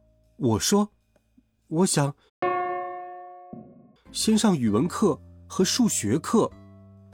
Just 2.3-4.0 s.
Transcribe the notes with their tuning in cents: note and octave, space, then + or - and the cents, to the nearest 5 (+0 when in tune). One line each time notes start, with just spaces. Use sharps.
F4 +45 C#5 +0